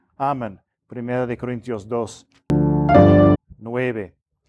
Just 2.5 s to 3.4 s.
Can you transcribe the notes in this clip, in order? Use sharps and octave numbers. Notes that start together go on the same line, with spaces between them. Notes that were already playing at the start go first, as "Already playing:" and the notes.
Already playing: D2 D3 F3
F5
G1 G2 D3 F3 D5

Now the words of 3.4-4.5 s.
9.